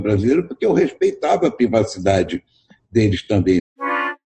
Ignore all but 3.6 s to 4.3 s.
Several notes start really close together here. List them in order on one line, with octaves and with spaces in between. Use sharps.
C#4 B4 F4 D4